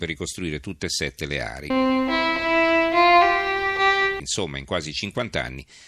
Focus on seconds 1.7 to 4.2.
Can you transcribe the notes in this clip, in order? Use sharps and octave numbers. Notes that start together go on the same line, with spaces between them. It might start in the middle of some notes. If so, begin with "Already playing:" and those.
Already playing: C4
E4
E4
F4
G4
G4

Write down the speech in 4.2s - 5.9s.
Insomma, in quasi 50 anni